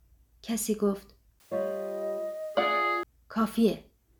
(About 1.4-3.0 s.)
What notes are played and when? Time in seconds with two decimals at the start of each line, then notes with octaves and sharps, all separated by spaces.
1.51 G3 F4 C#5 D#5
2.57 F4 G#4 D5 E5 F#5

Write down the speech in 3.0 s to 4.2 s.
کافیه